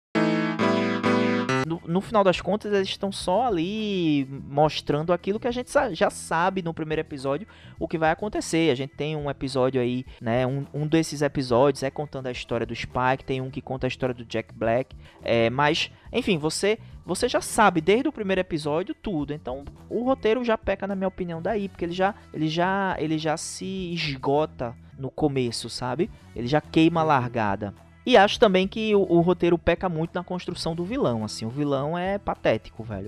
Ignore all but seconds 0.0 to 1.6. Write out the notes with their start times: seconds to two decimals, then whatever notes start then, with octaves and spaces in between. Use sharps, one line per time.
0.15 E3 A3 D#4
0.59 A2 G3 B3 E4
1.03 A2 G3 B3
1.49 C3